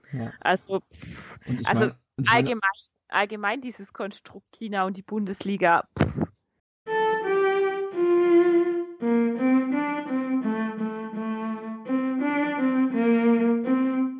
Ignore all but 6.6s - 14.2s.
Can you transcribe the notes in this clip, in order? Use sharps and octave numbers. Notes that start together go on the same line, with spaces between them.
A4
G4
F4
A#3
C4
D4
C4
A3
A3
A3
C4
D4
C4
A#3
C4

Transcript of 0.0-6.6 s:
Ja. ja. Also, pff, also mein, allgemein, allgemein dieses Konstrukt China und die Bundesliga, pff,